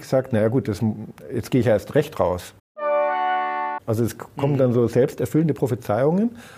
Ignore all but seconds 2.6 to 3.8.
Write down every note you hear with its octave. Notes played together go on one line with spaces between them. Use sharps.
A3 D4 F#4 D5
F#5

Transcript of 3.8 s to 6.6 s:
Also es kommen mhm. dann so selbsterfüllende Prophezeiungen.